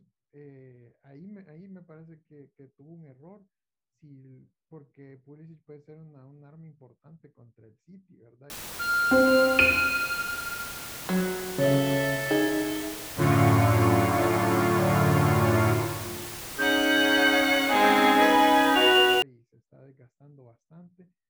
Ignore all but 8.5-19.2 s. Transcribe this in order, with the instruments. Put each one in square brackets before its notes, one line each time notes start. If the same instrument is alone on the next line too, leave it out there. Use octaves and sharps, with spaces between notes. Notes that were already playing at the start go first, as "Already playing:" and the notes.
[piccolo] F6
[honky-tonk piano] C4
D#7
[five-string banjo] F#3
[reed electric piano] C#3 [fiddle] A4 E5 [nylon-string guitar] C#5
[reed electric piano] D#4 [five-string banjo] G#4
[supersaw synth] F#2 A2 D3 F4 C#6
[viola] C#4 F#5 [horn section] D#4 G#4 [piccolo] G6
[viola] G#3 C4 [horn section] C#4 D#4 [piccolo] G#5
[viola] B4
[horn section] F#4 [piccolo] F7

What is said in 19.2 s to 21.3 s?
Y se está desgastando bastante.